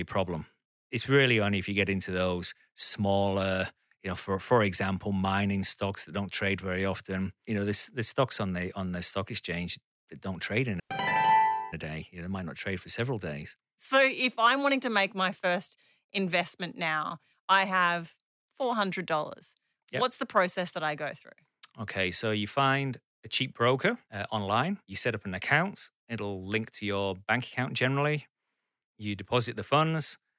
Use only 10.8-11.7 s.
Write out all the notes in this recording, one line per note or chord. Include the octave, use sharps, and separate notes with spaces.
G5
B5
A5
G5
B5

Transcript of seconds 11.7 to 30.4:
a day. You know, they might not trade for several days. So if I'm wanting to make my first investment now, I have $400. Yep. What's the process that I go through? Okay, so you find a cheap broker uh, online. You set up an account. It'll link to your bank account generally. You deposit the funds,